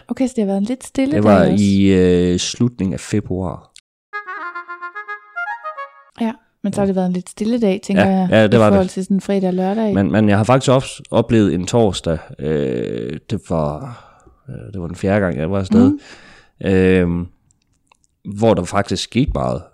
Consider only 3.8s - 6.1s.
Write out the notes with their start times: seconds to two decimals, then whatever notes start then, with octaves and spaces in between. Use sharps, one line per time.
4.13 G#4
4.27 F#4
4.34 G#4
4.39 D#4
4.44 F4
4.55 F4
4.68 F4
4.82 F4
4.95 G#4
5.08 G#4
5.37 F5
5.47 G#5
5.50 A#5
5.64 D#5
5.78 C#5